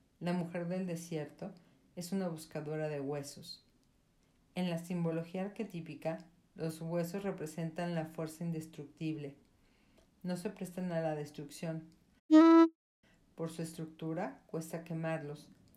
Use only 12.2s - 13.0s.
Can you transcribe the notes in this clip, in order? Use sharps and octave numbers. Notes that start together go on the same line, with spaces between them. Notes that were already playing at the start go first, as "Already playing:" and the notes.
D#4
E4